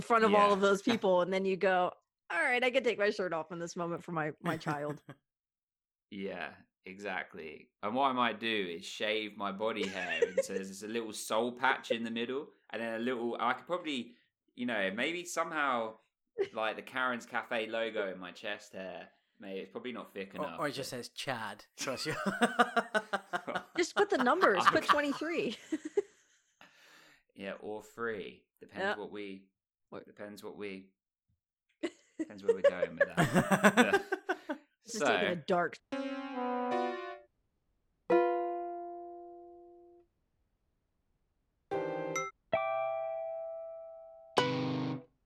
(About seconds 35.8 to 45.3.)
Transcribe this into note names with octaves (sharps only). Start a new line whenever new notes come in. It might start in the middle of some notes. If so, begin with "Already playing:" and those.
C4 C#4
B3
F4 F#4 D5
F4 B4
D#3 E3 D4 G4 C5
E6 C7
E5 G5 D6
C3 D#3 B4